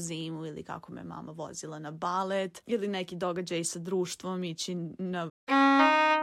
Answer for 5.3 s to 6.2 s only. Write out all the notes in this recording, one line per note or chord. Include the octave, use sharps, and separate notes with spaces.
C#4
D#4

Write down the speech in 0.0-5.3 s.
zimu ili kako me mama vozila na balet ili neki događaj sa društvom ići na,